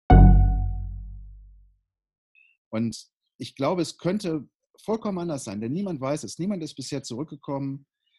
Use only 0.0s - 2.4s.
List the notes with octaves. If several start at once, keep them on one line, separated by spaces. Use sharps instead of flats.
G1 F#2 F#5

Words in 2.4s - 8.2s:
Und ich glaube, es könnte vollkommen anders sein, denn niemand weiß es. Niemand ist bisher zurückgekommen,